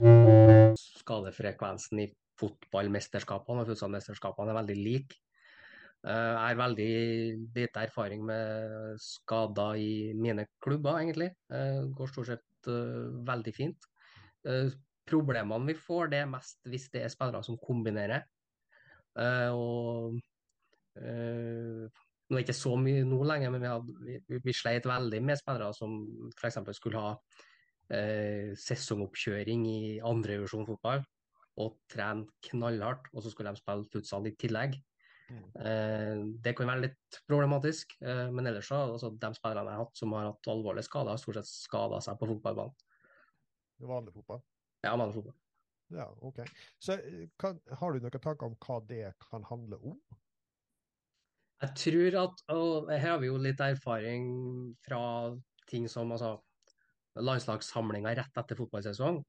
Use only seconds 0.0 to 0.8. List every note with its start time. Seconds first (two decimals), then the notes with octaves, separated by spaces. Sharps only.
0.02 A#2
0.24 A2
0.47 A2